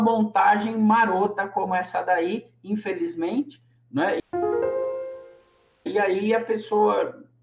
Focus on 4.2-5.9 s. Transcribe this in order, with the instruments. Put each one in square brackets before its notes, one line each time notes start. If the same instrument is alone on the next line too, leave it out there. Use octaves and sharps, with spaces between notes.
[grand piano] F4
G#4
A#4
C5